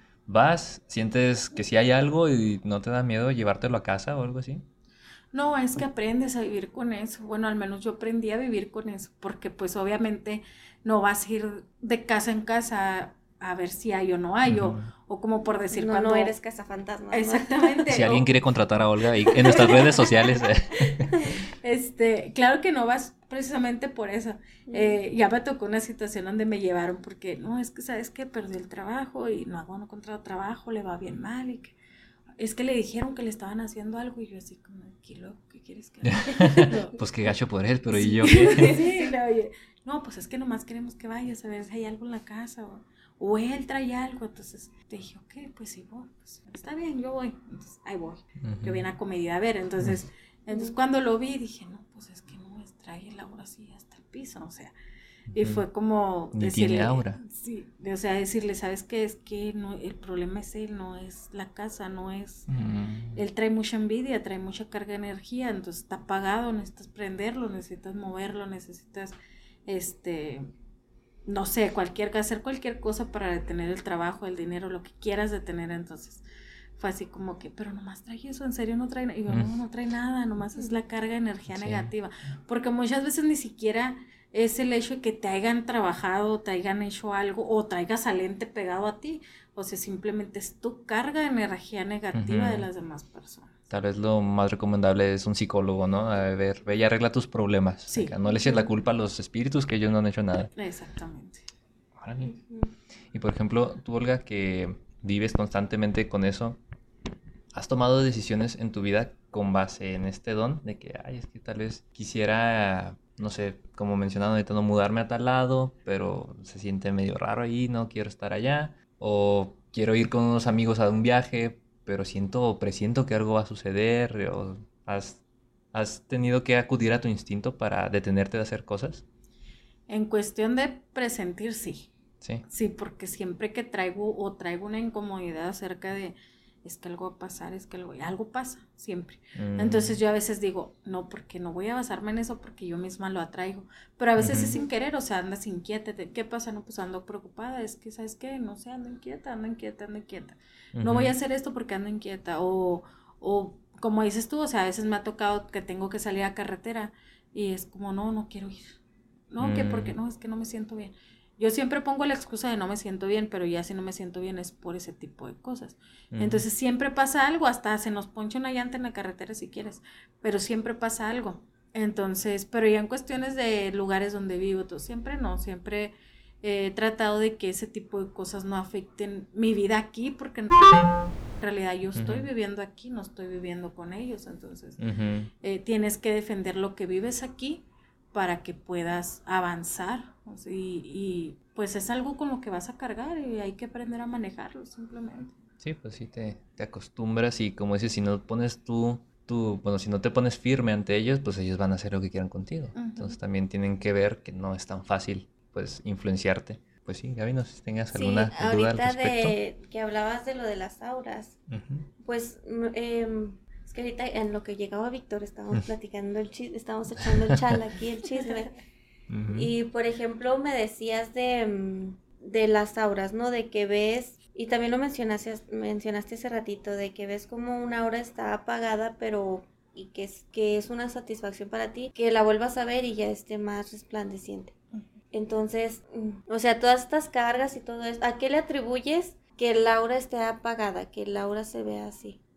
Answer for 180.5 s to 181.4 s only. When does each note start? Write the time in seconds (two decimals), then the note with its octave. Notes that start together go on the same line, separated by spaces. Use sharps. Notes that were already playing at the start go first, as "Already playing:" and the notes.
180.51 F4
180.61 G4
180.72 F3
180.82 F3